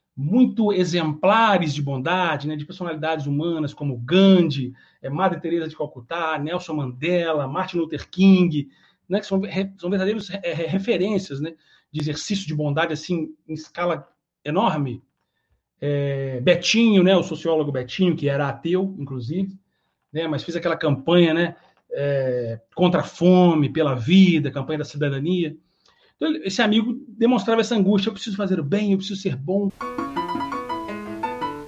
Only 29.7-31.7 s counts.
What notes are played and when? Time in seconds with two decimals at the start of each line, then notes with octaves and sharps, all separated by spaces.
29.81 B3 C#6
29.98 C#3 C#6
30.16 F3 B5
30.28 B5
30.35 C#3
30.40 B5
30.52 B3 C#6
30.69 A2 B5
30.88 G#3
31.06 A2
31.23 B3 A5
31.41 D3 B5